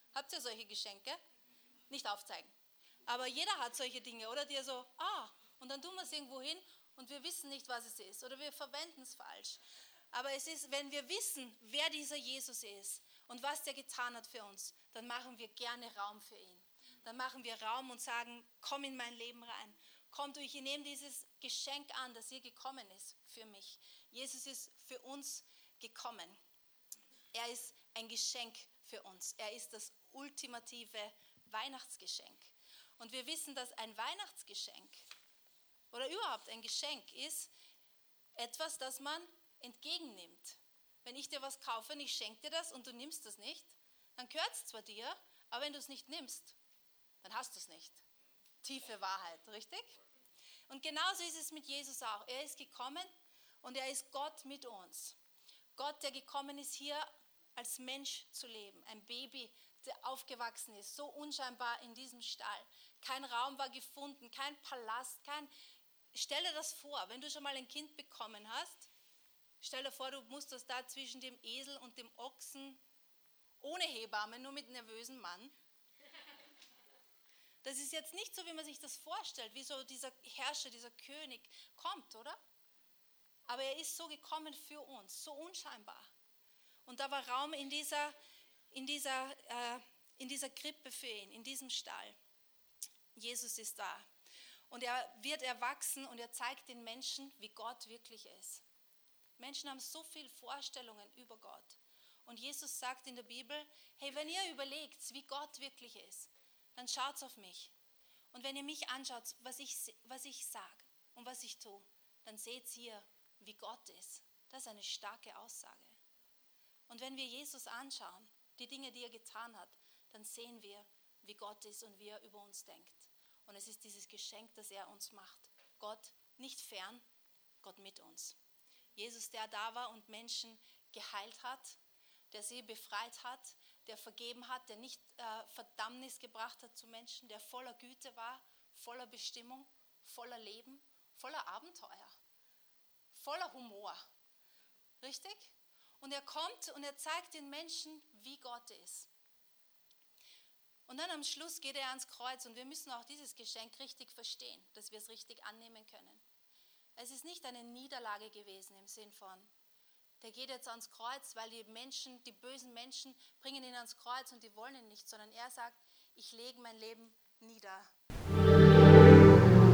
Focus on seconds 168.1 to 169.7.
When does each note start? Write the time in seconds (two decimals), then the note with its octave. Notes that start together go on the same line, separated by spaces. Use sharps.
168.22 F#2 D#3 G3 G4 A4
168.65 A4 B4
169.08 A#2 F#3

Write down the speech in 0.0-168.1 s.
Habt ihr solche Geschenke? Nicht aufzeigen. Aber jeder hat solche Dinge, oder? Die er so, ah, und dann tun wir es irgendwo hin und wir wissen nicht, was es ist oder wir verwenden es falsch. Aber es ist, wenn wir wissen, wer dieser Jesus ist und was der getan hat für uns, dann machen wir gerne Raum für ihn. Dann machen wir Raum und sagen, komm in mein Leben rein. Komm du, ich nehme dieses Geschenk an, das hier gekommen ist für mich. Jesus ist für uns gekommen. Er ist ein Geschenk für uns. Er ist das ultimative Weihnachtsgeschenk. Und wir wissen, dass ein Weihnachtsgeschenk oder überhaupt ein Geschenk ist etwas, das man entgegennimmt. Wenn ich dir was kaufe und ich schenke dir das und du nimmst es nicht, dann gehört es zwar dir, aber wenn du es nicht nimmst, dann hast du es nicht. Tiefe Wahrheit, richtig? Und genauso ist es mit Jesus auch. Er ist gekommen und er ist Gott mit uns. Gott, der gekommen ist, hier als Mensch zu leben. Ein Baby, aufgewachsen ist, so unscheinbar in diesem Stall. Kein Raum war gefunden, kein Palast, kein. Stelle das vor, wenn du schon mal ein Kind bekommen hast, stell dir vor, du musst das da zwischen dem Esel und dem Ochsen ohne Hebamme, nur mit nervösen Mann. Das ist jetzt nicht so, wie man sich das vorstellt, wie so dieser Herrscher, dieser König kommt, oder? Aber er ist so gekommen für uns, so unscheinbar. Und da war Raum in dieser, in dieser, äh, in dieser Krippe für ihn, in diesem Stall. Jesus ist da. Und er wird erwachsen und er zeigt den Menschen, wie Gott wirklich ist. Menschen haben so viele Vorstellungen über Gott. Und Jesus sagt in der Bibel, hey, wenn ihr überlegt, wie Gott wirklich ist, dann schaut auf mich. Und wenn ihr mich anschaut, was ich, was ich sage und was ich tue, dann seht ihr, wie Gott ist. Das ist eine starke Aussage. Und wenn wir Jesus anschauen, die Dinge, die er getan hat, dann sehen wir, wie Gott ist und wie er über uns denkt. Und es ist dieses Geschenk, das er uns macht. Gott nicht fern, Gott mit uns. Jesus, der da war und Menschen geheilt hat, der sie befreit hat, der vergeben hat, der nicht äh, Verdammnis gebracht hat zu Menschen, der voller Güte war, voller Bestimmung, voller Leben, voller Abenteuer, voller Humor. Richtig? Und er kommt und er zeigt den Menschen, wie Gott ist. Und dann am Schluss geht er ans Kreuz und wir müssen auch dieses Geschenk richtig verstehen, dass wir es richtig annehmen können. Es ist nicht eine Niederlage gewesen im Sinn von, der geht jetzt ans Kreuz, weil die Menschen, die bösen Menschen bringen ihn ans Kreuz und die wollen ihn nicht, sondern er sagt, ich lege mein Leben nieder